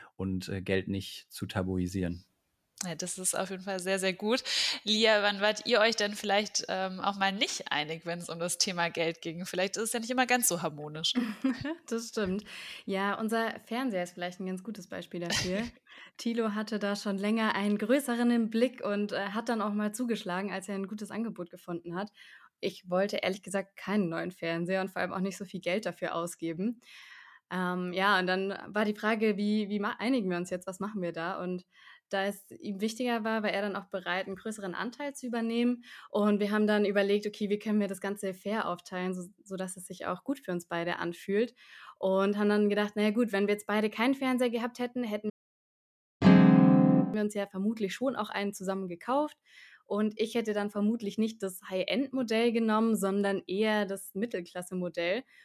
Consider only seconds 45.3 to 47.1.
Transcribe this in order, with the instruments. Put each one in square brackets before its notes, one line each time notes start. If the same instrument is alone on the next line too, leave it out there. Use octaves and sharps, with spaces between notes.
[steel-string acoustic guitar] D3 E3 F#3 G#3 C4